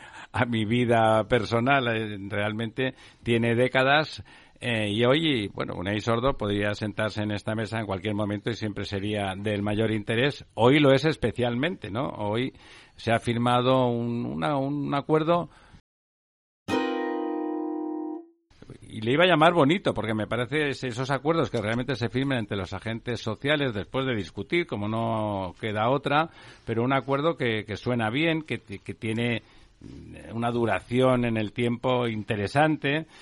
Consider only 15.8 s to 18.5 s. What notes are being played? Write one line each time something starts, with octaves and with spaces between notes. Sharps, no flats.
C4 D#4 F4 A#4 B4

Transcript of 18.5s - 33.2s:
y le iba a llamar bonito, porque me parece esos acuerdos que realmente se firmen entre los agentes sociales después de discutir, como no queda otra, pero un acuerdo que, que suena bien, que, que tiene una duración en el tiempo interesante